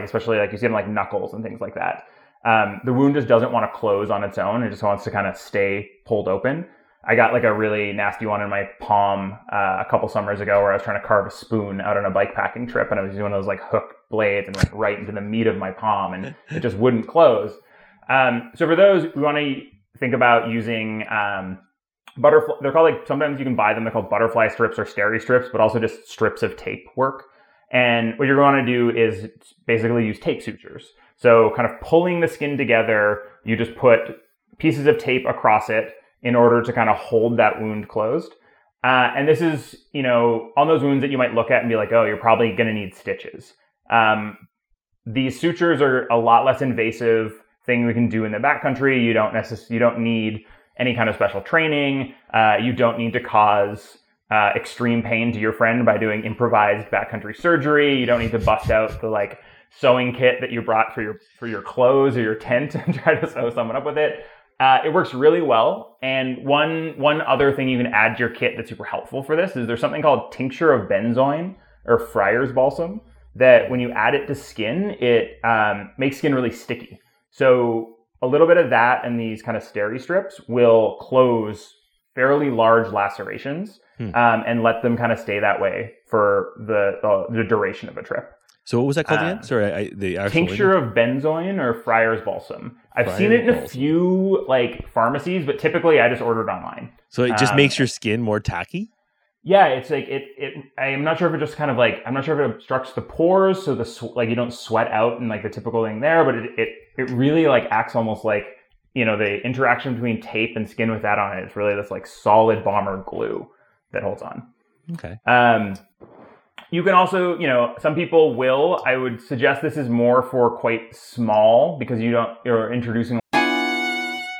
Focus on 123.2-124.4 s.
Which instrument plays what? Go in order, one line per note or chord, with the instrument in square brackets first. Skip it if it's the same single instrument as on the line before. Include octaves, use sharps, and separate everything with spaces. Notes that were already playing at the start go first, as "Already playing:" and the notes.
[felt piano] B3 E4 F4 [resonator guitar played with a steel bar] D4 G#5 [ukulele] G#4 [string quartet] F#5 F#6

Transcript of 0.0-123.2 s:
especially like you see them like knuckles and things like that, um, the wound just doesn't want to close on its own. It just wants to kind of stay pulled open. I got like a really nasty one in my palm uh, a couple summers ago where I was trying to carve a spoon out on a bike packing trip, and I was using one of those like hook blades and went right into the meat of my palm, and it just wouldn't close. Um, so for those, we want to think about using um, butterfly. They're called like sometimes you can buy them. They're called butterfly strips or steri strips, but also just strips of tape work. And what you're going to do is basically use tape sutures. So kind of pulling the skin together, you just put pieces of tape across it in order to kind of hold that wound closed. Uh, and this is, you know, on those wounds that you might look at and be like, oh, you're probably going to need stitches. Um, these sutures are a lot less invasive thing we can do in the backcountry. You don't necessarily, you don't need any kind of special training. Uh, you don't need to cause uh, extreme pain to your friend by doing improvised backcountry surgery. You don't need to bust out the like sewing kit that you brought for your for your clothes or your tent and try to sew someone up with it. Uh, it works really well. And one one other thing you can add to your kit that's super helpful for this is there's something called tincture of benzoin or Friar's balsam that when you add it to skin, it um, makes skin really sticky. So a little bit of that and these kind of steri strips will close fairly large lacerations hmm. um, and let them kind of stay that way for the, uh, the duration of a trip. So what was that called um, again? Sorry, I, the tincture of benzoin or Friar's balsam. I've Friar's seen it in a few like pharmacies, but typically I just ordered online. So it just um, makes your skin more tacky. Yeah, it's like it. It. I'm not sure if it just kind of like I'm not sure if it obstructs the pores, so the like you don't sweat out and like the typical thing there, but it it it really like acts almost like you know the interaction between tape and skin with that on it is really this like solid bomber glue that holds on. Okay. Um, you can also, you know, some people will. I would suggest this is more for quite small because you don't you're introducing a